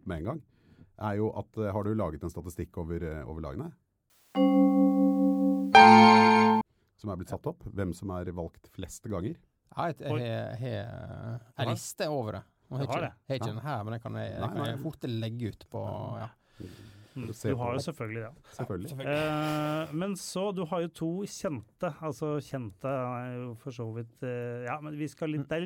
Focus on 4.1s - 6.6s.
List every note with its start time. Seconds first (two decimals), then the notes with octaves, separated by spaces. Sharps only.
4.35 G3 C#4 C5
5.75 A2 F4 A4 G5 A5 A#5 C#7